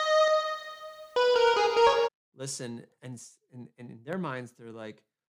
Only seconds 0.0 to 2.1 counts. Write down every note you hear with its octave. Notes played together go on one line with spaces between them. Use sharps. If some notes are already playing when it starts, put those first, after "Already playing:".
Already playing: D#5
B4
A#4
G#4
A#4
C#5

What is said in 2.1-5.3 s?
listen, and, and, and in their minds, they're like,